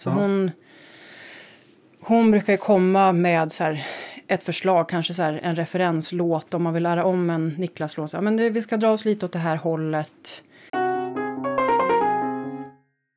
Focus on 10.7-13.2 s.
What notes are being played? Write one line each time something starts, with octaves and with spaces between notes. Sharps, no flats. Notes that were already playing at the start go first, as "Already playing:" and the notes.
C3 F#4 F#5
C3
C4 G#4 G#5
C3
C#5 C#6
C4 C5 C6
A#4 A#5
F#3 C5 C6
A#4 A#5
C3 G#4 G#5
C4
C#3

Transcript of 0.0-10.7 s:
Så Ja. hon, hon brukar ju komma med så här, ett förslag, kanske så här, en referenslåt om man vill lära om en Niklas-låt. Ja, men det, vi ska dra oss lite åt det här hållet.